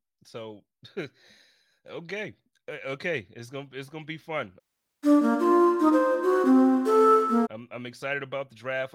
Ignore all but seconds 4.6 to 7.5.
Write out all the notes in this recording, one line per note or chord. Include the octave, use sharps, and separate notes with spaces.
D4
A#3
F4
D#4
C5
F#4
C4
A4
A#3